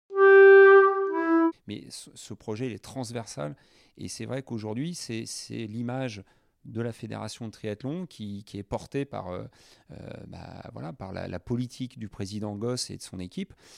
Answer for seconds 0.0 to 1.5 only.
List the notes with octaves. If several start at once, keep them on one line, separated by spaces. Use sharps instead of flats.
G4
E4